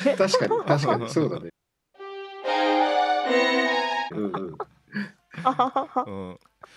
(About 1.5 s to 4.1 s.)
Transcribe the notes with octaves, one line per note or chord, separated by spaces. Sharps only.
G4
D#4 G#4 C5 D#5 F5 G5
D5 F#5
B3 C4 E4 A#6 C#7
G#5 A#5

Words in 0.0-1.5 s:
確かに、確かに、そうだね。